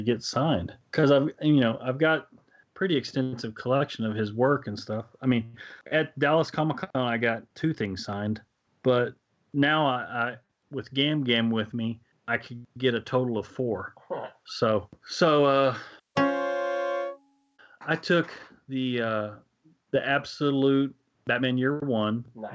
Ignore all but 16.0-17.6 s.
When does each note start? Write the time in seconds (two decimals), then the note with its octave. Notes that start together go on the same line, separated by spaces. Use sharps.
16.17 C#4 F4 C5 C#5